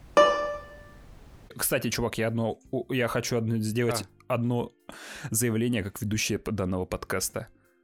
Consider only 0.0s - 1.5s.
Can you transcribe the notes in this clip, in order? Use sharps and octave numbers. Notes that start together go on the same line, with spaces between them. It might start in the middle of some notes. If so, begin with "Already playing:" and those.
D5